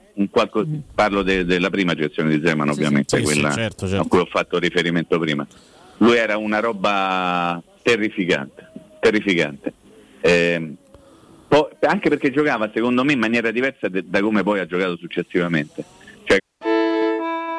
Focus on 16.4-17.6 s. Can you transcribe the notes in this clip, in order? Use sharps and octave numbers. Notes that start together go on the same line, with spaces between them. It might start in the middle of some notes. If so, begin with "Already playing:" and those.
E4 A4
A4
E4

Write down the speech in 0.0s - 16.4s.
un qualcosa, parlo de- della prima gestione di Zeman ovviamente, Sì, sì, quella certo, certo. a cui ho fatto riferimento prima. Lui era una roba terrificante, terrificante. Ehm, po- anche perché giocava secondo me in maniera diversa de- da come poi ha giocato successivamente. Cioè